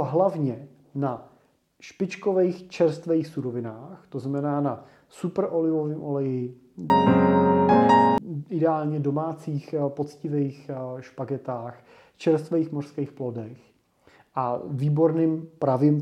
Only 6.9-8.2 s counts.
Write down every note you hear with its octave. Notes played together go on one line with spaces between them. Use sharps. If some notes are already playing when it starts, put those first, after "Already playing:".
Already playing: F#2 C#3 G#3 C4 A#5
F#2 C#3 G#3 C4
A#2 G#3 C4 G#5
A#5